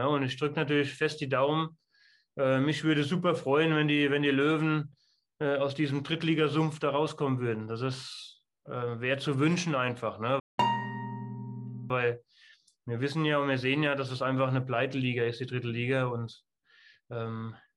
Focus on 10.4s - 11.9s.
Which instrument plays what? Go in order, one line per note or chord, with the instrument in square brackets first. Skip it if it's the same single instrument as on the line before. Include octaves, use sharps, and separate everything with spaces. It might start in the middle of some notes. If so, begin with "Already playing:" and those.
[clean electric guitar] B2 G3 G#3 [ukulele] A#5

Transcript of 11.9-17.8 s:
weil wir wissen ja und wir sehen ja, dass es einfach eine Pleiteliga ist, die dritte Liga. Und ähm,